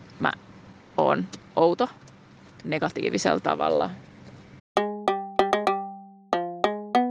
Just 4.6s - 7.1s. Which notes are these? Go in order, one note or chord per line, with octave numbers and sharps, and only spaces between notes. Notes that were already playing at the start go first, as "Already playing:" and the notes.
G#3
G3
G3
G#3
G3
F3
G#3
B3